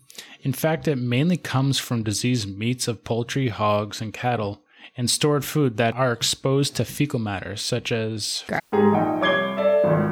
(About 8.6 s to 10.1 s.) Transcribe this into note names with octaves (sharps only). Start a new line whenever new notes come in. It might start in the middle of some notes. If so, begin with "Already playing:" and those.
G#2 G4 G#4 A#5
A#1 D#4 G5
C2 C#5 D6 G#6 C7 G7
A4 D5 E5
G#1 C#2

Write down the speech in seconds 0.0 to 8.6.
In fact, it mainly comes from diseased meats of poultry, hogs, and cattle, and stored food that are exposed to fecal matter, such as Gross.